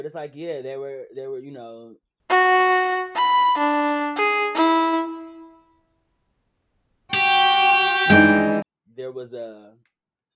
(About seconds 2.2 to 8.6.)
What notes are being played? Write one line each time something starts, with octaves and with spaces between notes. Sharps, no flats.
F#4
B5
D4
G#4
E4
F#4 G4 G5
E3 G#3 D4 D#4 G5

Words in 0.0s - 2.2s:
But it's like, yeah, there were there were, you know,